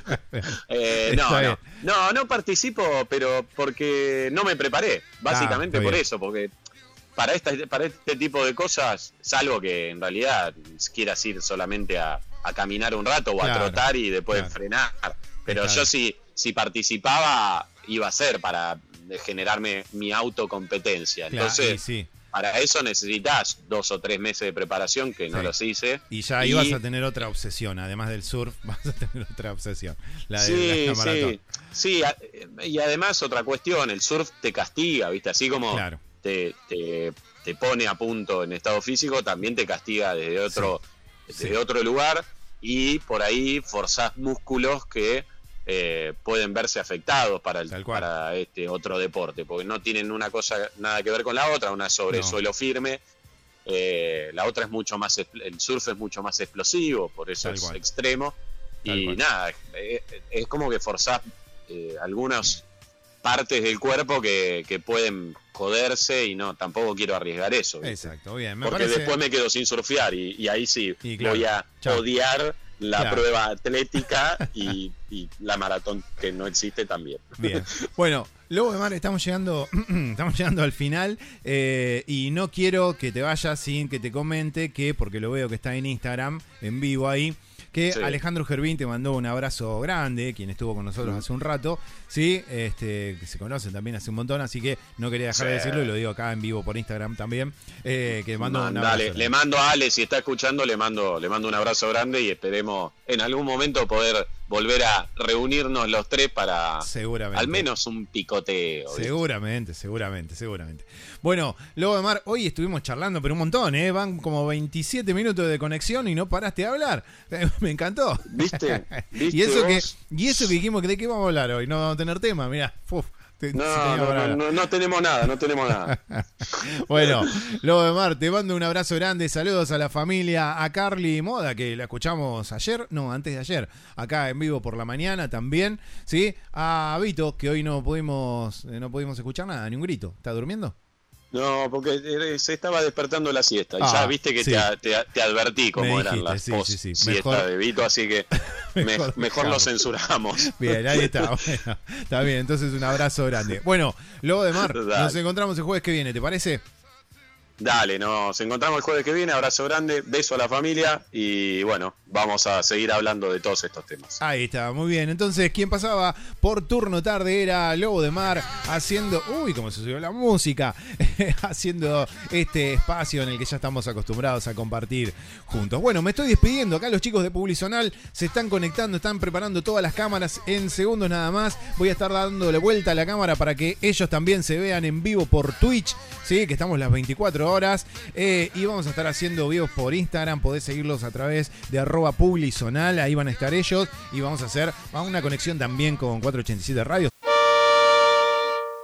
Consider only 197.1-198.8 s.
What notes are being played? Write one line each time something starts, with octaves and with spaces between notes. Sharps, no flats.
A#4 D5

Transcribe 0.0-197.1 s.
Eh, no, no, no, no participo, pero porque no me preparé, básicamente Ah, por bien. eso, porque para, esta, para este tipo de cosas, salvo que en realidad quieras ir solamente a, a caminar un rato o a trotar y después claro. frenar, pero yo si, si participaba iba a ser para generarme mi autocompetencia, entonces y sí. Para eso necesitas dos o tres meses de preparación que no Sí. los hice. Y ya ahí vas a tener otra obsesión, además del surf, vas a tener otra obsesión. La de sí, la sí, sí, y además otra cuestión, el surf te castiga, ¿viste? Así como Claro. te, te, te pone a punto en estado físico, también te castiga desde otro, desde otro lugar y por ahí forzás músculos que eh, pueden verse afectados para, el, para este otro deporte, porque no tienen una cosa nada que ver con la otra, una sobre No. suelo firme, eh, la otra es mucho más, el surf es mucho más explosivo, por eso Tal es cual. extremo. Tal y cual. nada, es como que forzás eh, algunas partes del cuerpo que, que pueden joderse y no, tampoco quiero arriesgar eso. ¿viste? Exacto, bien. Me Porque parece- después me quedo sin surfear y, y ahí sí Y claro, voy a chao. odiar la Claro. prueba atlética y, y la maratón que no existe también. Bien. Bueno, Lobo de Mar, estamos llegando, estamos llegando al final eh, y no quiero que te vayas sin que te comente que, porque lo veo que está en Instagram, en vivo ahí, que Sí. Alejandro Gervín te mandó un abrazo grande, quien estuvo con nosotros hace un rato, sí, este, que se conocen también hace un montón, así que no quería dejar de decirlo y lo digo acá en vivo por Instagram también, eh, que mando un abrazo. Dale, le mando a Ale, si está escuchando, le mando, le mando un abrazo grande y esperemos en algún momento poder volver a reunirnos los tres para Seguramente. al menos un picoteo. ¿viste? Seguramente, seguramente, seguramente. Bueno, Lobo de Mar, hoy estuvimos charlando, pero un montón, ¿eh? Van como 27 minutos de conexión y no paraste de hablar. Me encantó. ¿Viste? ¿Viste y, eso que, vos? y eso que dijimos que de qué vamos a hablar hoy. No vamos a tener tema, mirá. Uf, te- No, no, no, no tenemos nada, no tenemos nada. Bueno, Lobo de Mar, te mando un abrazo grande, saludos a la familia, a Carly Moda, que la escuchamos ayer, no, antes de ayer, acá en vivo por la mañana también, ¿sí? A Vito, que hoy no pudimos, eh, no pudimos escuchar nada, ni un grito. ¿Está durmiendo? No, porque eh, se estaba despertando la siesta. Ah, ya viste que sí. te, advertí cómo eran las sí, post sí, sí. siesta de Vito, así que me- Mejor mejor, lo censuramos. Bien, ahí está. Bueno, está bien, entonces un abrazo grande. Bueno, Lobo de Mar, nos encontramos el jueves que viene, ¿te parece? Dale, nos encontramos el jueves que viene. Abrazo grande, beso a la familia y bueno, vamos a seguir hablando de todos estos temas. Ahí está, muy bien. Entonces, quien pasaba por turno tarde era Lobo de Mar haciendo. Uy, cómo se subió la música. haciendo este espacio en el que ya estamos acostumbrados a compartir juntos. Bueno, me estoy despidiendo. Acá los chicos de Publizonal se están conectando, están preparando todas las cámaras en segundos nada más. Voy a estar dándole vuelta a la cámara para que ellos también se vean en vivo por Twitch. Sí, que estamos las 24 horas. Eh, y vamos a estar haciendo vivos por Instagram. Podés seguirlos a través de arroba publizonal. Ahí van a estar ellos. Y vamos a hacer una conexión también con 487 Radio.